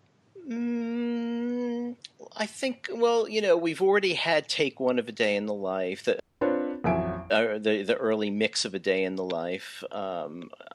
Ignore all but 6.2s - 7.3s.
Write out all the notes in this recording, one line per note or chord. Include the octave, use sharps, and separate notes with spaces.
C4 D4 F4 B4 C#5
A1 F2 F#3 E5 G#5 D7